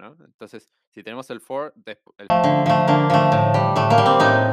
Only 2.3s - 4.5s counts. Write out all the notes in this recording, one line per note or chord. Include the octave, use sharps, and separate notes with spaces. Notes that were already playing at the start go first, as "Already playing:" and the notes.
Already playing: F3 A3
D3
F3 A3
D3 A#3
F3 A3
A2
G3
A2 A3
A#3
G3
C4
A2 D#4